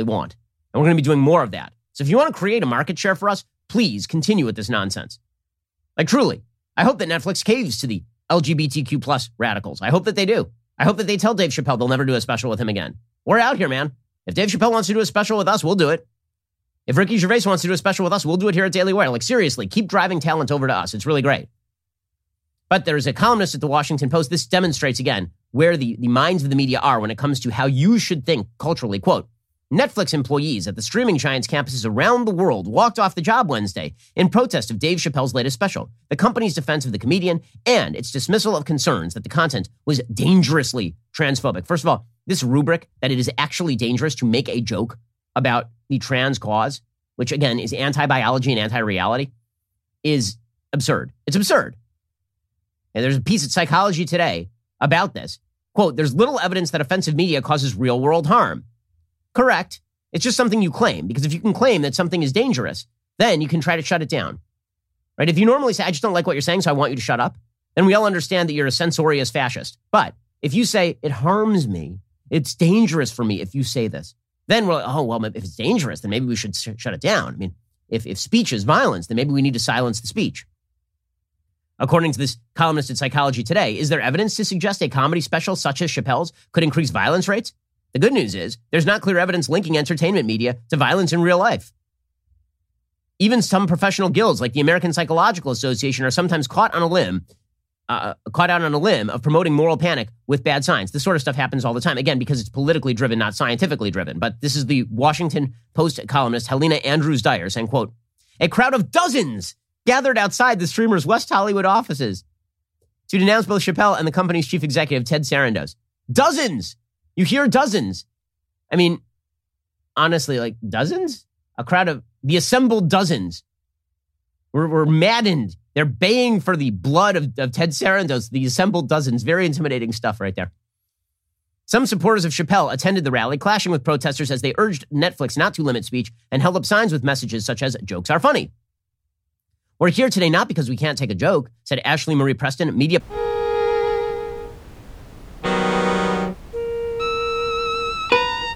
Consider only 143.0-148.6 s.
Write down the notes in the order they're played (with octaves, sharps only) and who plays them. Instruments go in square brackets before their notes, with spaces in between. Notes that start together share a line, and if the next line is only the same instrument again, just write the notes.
[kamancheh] G#4 A#4
[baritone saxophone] D#3 [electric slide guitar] F#3 [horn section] G3 B3
[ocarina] A#4
[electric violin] E6
[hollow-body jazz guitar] B4 [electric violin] A#5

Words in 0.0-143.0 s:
want. And we're going to be doing more of that. So if you want to create a market share for us, please continue with this nonsense. Like truly, I hope that Netflix caves to the LGBTQ plus radicals. I hope that they do. I hope that they tell Dave Chappelle they'll never do a special with him again. We're out here, man. If Dave Chappelle wants to do a special with us, we'll do it. If Ricky Gervais wants to do a special with us, we'll do it here at Daily Wire. Like seriously, keep driving talent over to us. It's really great. But there's a columnist at the Washington Post. This demonstrates again where the, the minds of the media are when it comes to how you should think culturally. Quote, Netflix employees at the streaming giant's campuses around the world walked off the job Wednesday in protest of Dave Chappelle's latest special, the company's defense of the comedian, and its dismissal of concerns that the content was dangerously transphobic. First of all, this rubric that it is actually dangerous to make a joke about the trans cause, which again is anti biology and anti reality, is absurd. It's absurd. And there's a piece of psychology today about this. Quote, there's little evidence that offensive media causes real world harm. Correct. It's just something you claim because if you can claim that something is dangerous, then you can try to shut it down. Right? If you normally say, I just don't like what you're saying, so I want you to shut up, then we all understand that you're a censorious fascist. But if you say, it harms me, It's dangerous for me if you say this. Then we're like, oh, well, if it's dangerous, then maybe we should sh- shut it down. I mean, if, if speech is violence, then maybe we need to silence the speech. According to this columnist at Psychology Today, is there evidence to suggest a comedy special such as Chappelle's could increase violence rates? The good news is there's not clear evidence linking entertainment media to violence in real life. Even some professional guilds, like the American Psychological Association, are sometimes caught on a limb, uh, caught out on a limb of promoting moral panic with bad signs. This sort of stuff happens all the time. Again, because it's politically driven, not scientifically driven. But this is the Washington Post columnist Helena Andrews Dyer saying, "quote A crowd of dozens gathered outside the streamer's West Hollywood offices to denounce both Chappelle and the company's chief executive Ted Sarandos. Dozens. You hear dozens. I mean, honestly, like dozens? A crowd of the assembled dozens were, were maddened. They're baying for the blood of, of Ted Sarandos, the assembled dozens. Very intimidating stuff right there. Some supporters of Chappelle attended the rally, clashing with protesters as they urged Netflix not to limit speech and held up signs with messages such as jokes are funny. We're here today not because we can't take a joke, said Ashlee Marie Preston, media